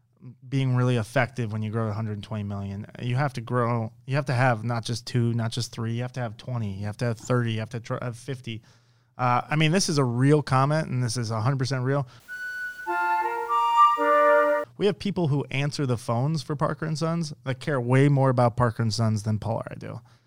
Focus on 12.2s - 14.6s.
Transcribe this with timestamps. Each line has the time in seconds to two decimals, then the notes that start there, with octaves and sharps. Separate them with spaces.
12.29 F#6
12.87 F4 A5
13.23 A#4
13.48 A#5 D6
13.97 D4 A#4 D5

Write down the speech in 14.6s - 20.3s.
We have people who answer the phones for Parker and Sons that care way more about Parker and Sons than Paul or I do.